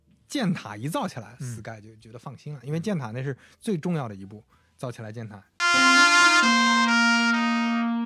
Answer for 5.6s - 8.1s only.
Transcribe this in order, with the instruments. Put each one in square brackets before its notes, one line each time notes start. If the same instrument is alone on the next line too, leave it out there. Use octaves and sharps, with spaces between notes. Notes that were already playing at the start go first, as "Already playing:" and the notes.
Already playing: [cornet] F4
[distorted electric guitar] C4
D4
D#4
[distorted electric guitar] A#3 [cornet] C5
[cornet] A#4
D#4